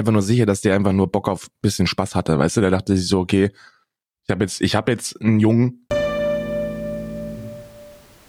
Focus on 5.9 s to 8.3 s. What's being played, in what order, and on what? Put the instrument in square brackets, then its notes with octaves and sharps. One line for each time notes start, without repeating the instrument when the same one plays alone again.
[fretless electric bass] A1 B2 [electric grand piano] D5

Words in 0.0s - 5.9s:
einfach nur sicher, dass der einfach nur Bock auf bisschen Spaß hatte. Weißt du, der dachte sich so, okay, ich habe jetzt, ich habe jetzt einen Jungen,